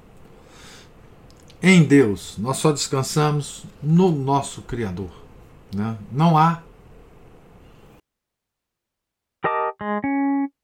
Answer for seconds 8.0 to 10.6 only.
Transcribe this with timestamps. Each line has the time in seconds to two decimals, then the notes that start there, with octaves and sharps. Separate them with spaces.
9.44 G4 A#4 D#5 A5 D6
9.81 G#3
10.04 C#4